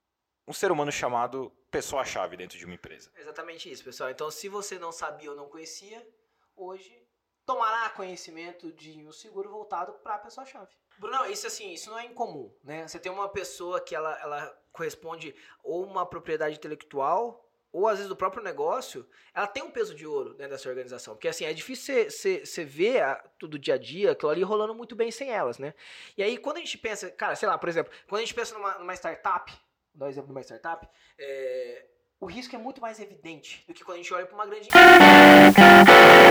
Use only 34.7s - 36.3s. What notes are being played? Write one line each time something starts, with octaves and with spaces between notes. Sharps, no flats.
F4 F#4
G2 D4 F#4
G3 F4
F4 G4 A4 B4 C#5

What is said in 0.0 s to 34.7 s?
um ser humano chamado pessoa-chave dentro de uma empresa? Exatamente isso, pessoal. Então, se você não sabia ou não conhecia, hoje tomará conhecimento de um seguro voltado para a pessoa-chave. Bruno, isso assim, isso não é incomum, né? Você tem uma pessoa que ela, ela corresponde ou uma propriedade intelectual ou às vezes do próprio negócio, ela tem um peso de ouro dentro dessa organização. Porque assim, é difícil você ver a- tudo dia a dia, aquilo ali rolando muito bem sem elas, né? E aí, quando a gente pensa, cara, sei lá, por exemplo, quando a gente pensa numa, numa startup, vou dar um exemplo de uma startup, é, o risco é muito mais evidente do que quando a gente olha para uma grande